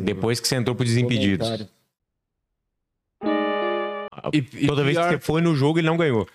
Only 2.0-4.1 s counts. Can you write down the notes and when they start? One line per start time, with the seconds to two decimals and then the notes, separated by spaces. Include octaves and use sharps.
3.23 G#3 A3 D#4 D5
3.62 F4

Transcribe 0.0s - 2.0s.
Depois que você entrou pro Desimpedidos. Comentário.